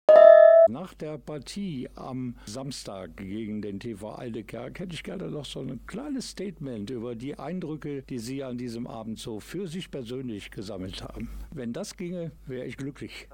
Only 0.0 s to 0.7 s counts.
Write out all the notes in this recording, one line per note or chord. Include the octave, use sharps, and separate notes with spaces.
D#5
E5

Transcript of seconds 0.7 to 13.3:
Nach der Partie am Samstag gegen den TV Aldekerk hätte ich gerne noch so ein kleines Statement über die Eindrücke, die Sie an diesem Abend so für sich persönlich gesammelt haben. Wenn das ginge, wäre ich glücklich.